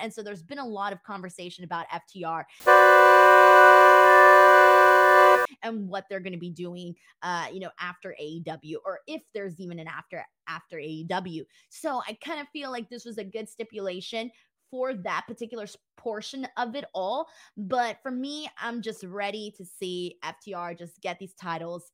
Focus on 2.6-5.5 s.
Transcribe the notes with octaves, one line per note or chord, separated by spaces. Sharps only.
F#4 B4 C5 D5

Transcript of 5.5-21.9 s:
and what they're going to be doing uh you know after aew or if there's even an after after AEW. So I kind of feel like this was a good stipulation for that particular portion of it all. But for me, I'm just ready to see FTR just get these titles.